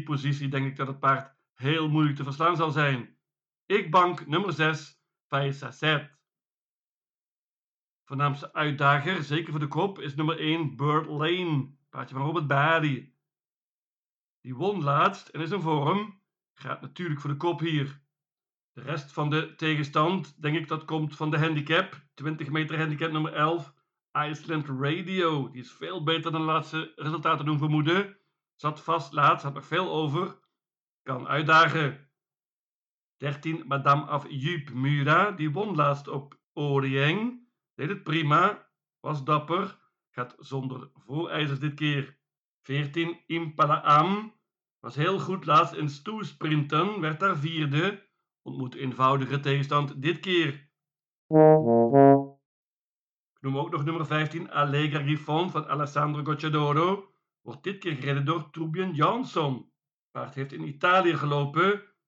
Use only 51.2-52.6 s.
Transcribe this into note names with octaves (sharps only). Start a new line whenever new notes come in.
D#3
A#2
C#3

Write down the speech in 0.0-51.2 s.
positie denk ik dat het paard heel moeilijk te verslaan zal zijn. Ik bank nummer 6, Faisa Set. Voornaamste uitdager, zeker voor de kop, is nummer 1 Bird Lane. Paardje van Robert Badi. Die won laatst en is in vorm. Gaat natuurlijk voor de kop hier. De rest van de tegenstand, denk ik dat komt van de handicap. 20 meter handicap nummer 11. Iceland Radio. Die is veel beter dan de laatste resultaten doen vermoeden. Zat vast laatst, had nog veel over. kan uitdagen. 13 Madame af Mura, die won laatst op Orieng. Deed het prima, was dapper, gaat zonder voorijzers dit keer. 14 Impala Am, was heel goed laatst in stoelsprinten, werd daar vierde, ontmoet eenvoudige tegenstand dit keer.